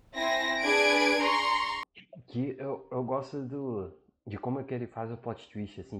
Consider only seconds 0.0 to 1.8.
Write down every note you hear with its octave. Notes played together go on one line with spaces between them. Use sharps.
C4 E4 G#5 A#6
D4 G#4 B4 G#6 D7
A#5 C6 C#6